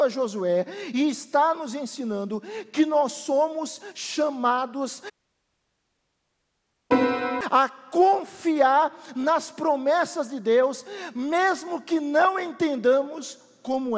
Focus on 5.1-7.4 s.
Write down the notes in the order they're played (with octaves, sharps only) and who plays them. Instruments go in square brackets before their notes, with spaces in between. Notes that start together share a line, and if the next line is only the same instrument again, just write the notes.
[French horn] B3 [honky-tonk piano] C4 B4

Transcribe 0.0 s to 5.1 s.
a Josué e está nos ensinando que nós somos chamados